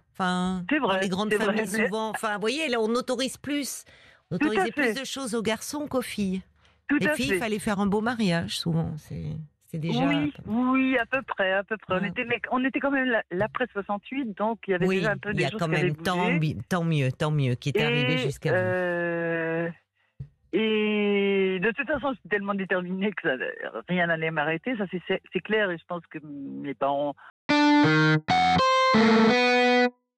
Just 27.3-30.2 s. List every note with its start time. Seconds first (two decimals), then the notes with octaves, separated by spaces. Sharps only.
27.50 D4
27.84 D#3
28.30 F2 F#5
28.59 C5
28.94 A3 A#3
29.29 B3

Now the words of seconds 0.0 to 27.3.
Enfin, vrai, les grandes familles, souvent. Enfin, vous voyez, là, on autorise plus. On autorisait plus de choses aux garçons qu'aux filles. les filles, il fallait faire un beau mariage, souvent. C'est déjà. Oui, oui, à peu près, à peu près. On, était, on était quand même l'après 68, donc il y avait déjà un peu des choses. Il y a quand même tant, mieux, tant mieux, qui est arrivé jusqu'à euh, et de toute façon, j'étais tellement déterminée que rien n'allait m'arrêter. Ça, c'est clair. Et je pense que mes parents,